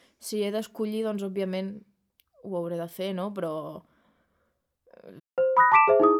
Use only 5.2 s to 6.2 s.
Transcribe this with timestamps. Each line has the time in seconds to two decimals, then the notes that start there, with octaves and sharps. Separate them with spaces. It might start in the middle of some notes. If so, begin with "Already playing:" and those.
5.38 C5
5.57 B5 D#6 F#6 A#6
5.72 A5 C6 D6 B6 D7 E7
5.88 G#4 C5 E5
6.00 D#4 E4 G#4 D#6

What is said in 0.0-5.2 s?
si he d'escollir, doncs, òbviament, ho hauré de fer, no? Però eh,